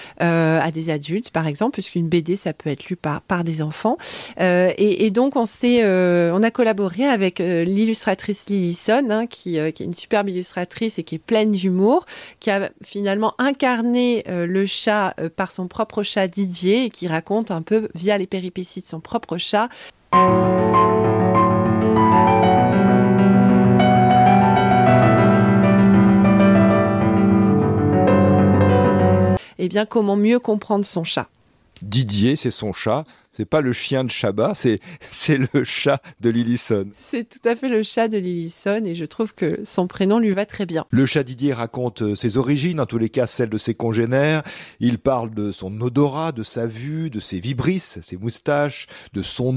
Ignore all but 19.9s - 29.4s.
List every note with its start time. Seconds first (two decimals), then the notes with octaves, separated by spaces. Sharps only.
20.13 F#3 C6
20.28 A2
20.44 A2
20.58 A3
20.74 A3 C6
20.89 A3
21.04 A2
21.20 F#3
21.35 A2 C6
21.51 A2
21.65 A2
21.81 A3
21.96 A2 B5
22.11 F#3 A5
22.27 A3 G5
22.42 F#3 F#5
22.57 B2
22.72 G3
22.88 B2
23.03 G3
23.18 G3
23.34 B2
23.49 B2
23.64 B2
23.79 B2 F#5
23.95 B2
24.10 B2 F#5
24.26 G3 G5
24.41 G3 A5
24.56 G3 F#5
24.71 B2 F#5
24.86 B2 E5
25.02 A2 E5
25.18 G3
25.33 G3
25.48 G3
25.63 G3 D5
25.78 G3
25.94 A2
26.09 A2
26.24 A2 D5
26.39 G3 D5
26.55 A2 E5
26.70 G3 D5
26.85 G3
27.01 A2
27.16 G3
27.31 A2
27.47 D3
27.62 G2
27.78 D3
27.93 F#3
28.07 G2 C5
28.23 D3
28.39 G2
28.54 G2
28.61 C5
28.69 F#3 B4
28.84 G2
28.99 F#3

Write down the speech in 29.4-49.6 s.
eh bien, comment mieux comprendre son chat. Didier, c'est son chat. C'est pas le chien de Chabat, c'est, c'est le chat de Lillison. C'est tout à fait le chat de Lillison et je trouve que son prénom lui va très bien. Le chat Didier raconte euh, ses origines, en tous les cas celles de ses congénères. Il parle de son odorat, de sa vue, de ses vibrisses, ses moustaches, de son